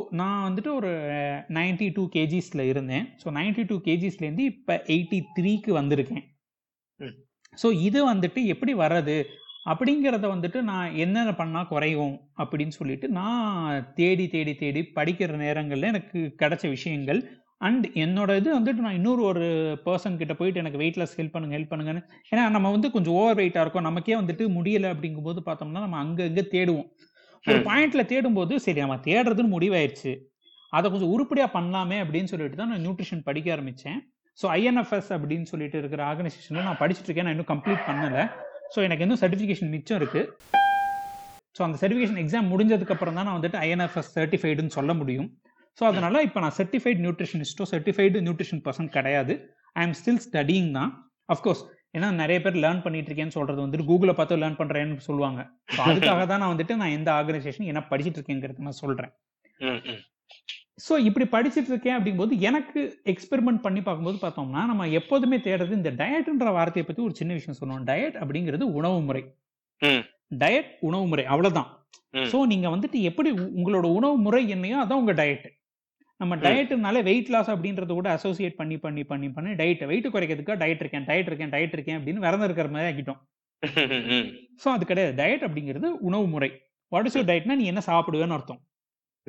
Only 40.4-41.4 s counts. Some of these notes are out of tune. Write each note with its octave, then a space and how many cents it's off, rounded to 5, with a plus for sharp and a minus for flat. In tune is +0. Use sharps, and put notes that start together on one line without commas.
G5 +30